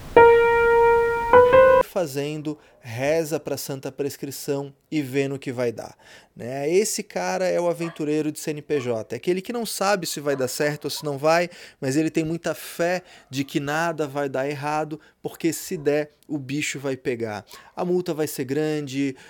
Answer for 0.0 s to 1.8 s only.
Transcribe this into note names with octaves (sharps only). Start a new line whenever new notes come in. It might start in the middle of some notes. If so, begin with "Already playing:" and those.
A#4
B4
C5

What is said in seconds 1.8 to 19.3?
fazendo, reza para santa prescrição e vê no que vai dar. Né? Esse cara é o aventureiro de CNPJ, é aquele que não sabe se vai dar certo ou se não vai, mas ele tem muita fé de que nada vai dar errado, porque se der, o bicho vai pegar. A multa vai ser grande,